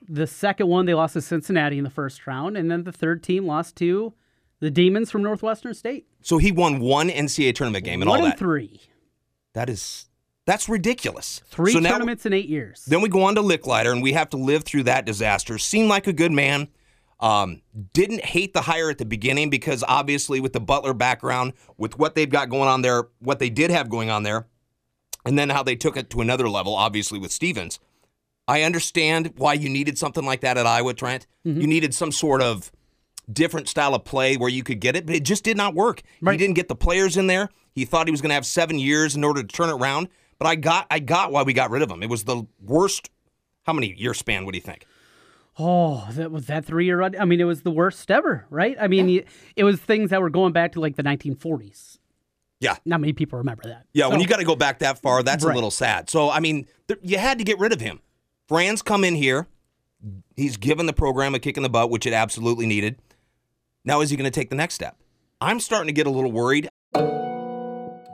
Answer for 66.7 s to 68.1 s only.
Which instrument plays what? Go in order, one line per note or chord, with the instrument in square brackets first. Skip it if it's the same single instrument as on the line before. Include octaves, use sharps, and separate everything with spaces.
[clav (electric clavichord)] D3 [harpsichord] D#3 C#4 [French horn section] F3 A#3 B4 [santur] F#5